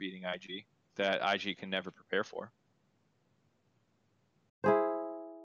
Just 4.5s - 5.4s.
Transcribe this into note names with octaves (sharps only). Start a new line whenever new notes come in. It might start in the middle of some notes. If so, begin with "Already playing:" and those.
E4 G#4 C5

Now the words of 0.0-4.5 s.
beating IG that IG can never prepare for.